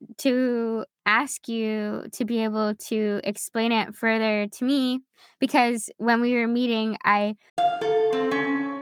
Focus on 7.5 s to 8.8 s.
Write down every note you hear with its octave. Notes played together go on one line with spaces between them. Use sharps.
F5
A4
C4
C#4